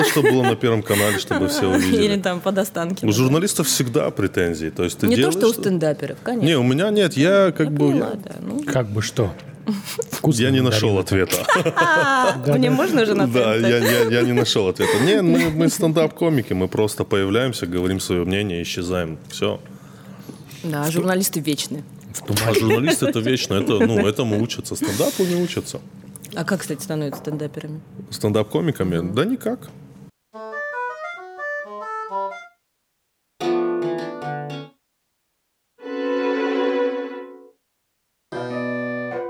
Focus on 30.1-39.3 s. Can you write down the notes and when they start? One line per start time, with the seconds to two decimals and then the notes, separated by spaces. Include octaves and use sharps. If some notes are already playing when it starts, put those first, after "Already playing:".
30.34 A3
30.52 D5
30.73 B4
30.89 D#5
31.03 F5
31.17 F#4
31.38 D5
31.65 G#3
31.81 A4
32.10 G3
32.31 F5
33.40 F3 A3 B3 D4
33.82 E3
33.98 D4
34.22 D3
34.50 C#4
35.81 C4 C#4 F#4 A4 B4
38.32 B2 E4 D5 F5 G6
38.50 B3 D5 D#5
39.11 F4 B4 C5 F#5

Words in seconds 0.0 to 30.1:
чтобы было на Первом канале, чтобы все Или увидели. там под Останкино. У журналистов всегда претензии. То есть ты Не то, что у что- стендаперов, конечно. Не, у меня нет. Я как бы... Ну, Как бы что? Вкусно Я не нашел ответа. Мне можно уже на Да, я, не нашел ответа. Не, мы, стендап-комики, мы просто появляемся, говорим свое мнение, исчезаем. Все. Да, журналисты вечны. А журналисты это вечно, это, ну, этому учатся, стендапу не учатся. А как, кстати, становятся стендаперами? Стендап-комиками? Да никак.